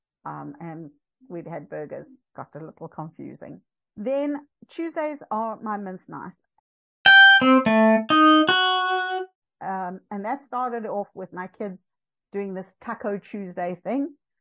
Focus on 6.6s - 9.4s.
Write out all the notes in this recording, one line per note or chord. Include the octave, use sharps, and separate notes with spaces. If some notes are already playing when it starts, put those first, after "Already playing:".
G5
C4
A3
D#4
F#4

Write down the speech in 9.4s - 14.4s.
Um, and that started off with my kids doing this Taco Tuesday thing.